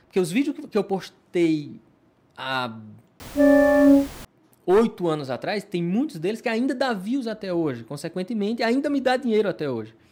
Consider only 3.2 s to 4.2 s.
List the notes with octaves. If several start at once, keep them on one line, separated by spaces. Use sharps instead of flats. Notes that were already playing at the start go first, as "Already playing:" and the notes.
C#4 D5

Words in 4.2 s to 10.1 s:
oito anos atrás, tem muitos deles que ainda dá views até hoje. Consequentemente, ainda me dá dinheiro até hoje.